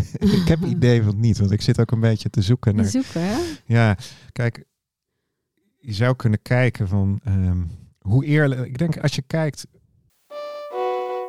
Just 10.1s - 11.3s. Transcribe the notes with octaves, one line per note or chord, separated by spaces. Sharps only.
D5
F#4 B4